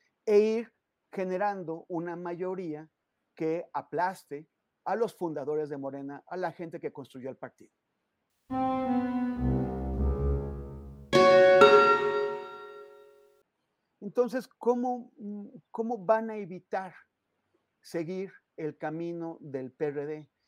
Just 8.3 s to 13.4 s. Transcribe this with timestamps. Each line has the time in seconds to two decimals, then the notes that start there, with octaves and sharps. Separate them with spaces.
8.50 C4
8.86 B3
9.38 C2
9.94 C#2
11.13 F#4 C#5
11.61 G#4 A#5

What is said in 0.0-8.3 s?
e ir generando una mayoría que aplaste a los fundadores de Morena, a la gente que construyó el partido.